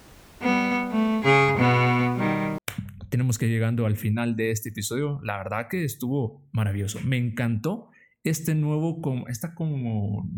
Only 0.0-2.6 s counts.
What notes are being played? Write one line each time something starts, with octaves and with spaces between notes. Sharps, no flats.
G3 B3
A3
C#3 G#4
B2 B3
D#3 G3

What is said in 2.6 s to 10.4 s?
tenemos que ir llegando al final de este episodio. La verdad que estuvo maravilloso. Me encantó este nuevo, como, esta como...